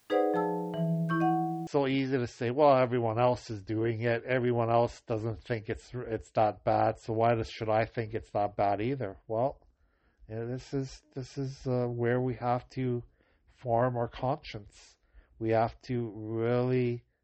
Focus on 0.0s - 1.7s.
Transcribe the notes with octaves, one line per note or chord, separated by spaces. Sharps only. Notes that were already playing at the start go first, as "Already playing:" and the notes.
D#4 G#4 B4 C5 D5 F#5
F3 G#4 A5 E6
E3
E4 C#6 G6
D#5 F#5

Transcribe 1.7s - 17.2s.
so easy to say, well, everyone else is doing it. Everyone else doesn't think it's it's that bad, so why should I think it's not bad either? Well, yeah, this is this is uh, where we have to form our conscience. We have to really